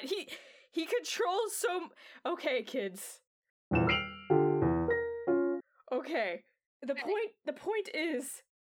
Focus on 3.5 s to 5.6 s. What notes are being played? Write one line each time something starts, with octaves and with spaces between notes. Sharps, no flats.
D#1 E2 E7
E6 F6 C7 D7 F7 F#7
D3 F4 G4
E2
A#4 A#6
C#4 F4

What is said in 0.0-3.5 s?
He he controls so. m- Okay, kids.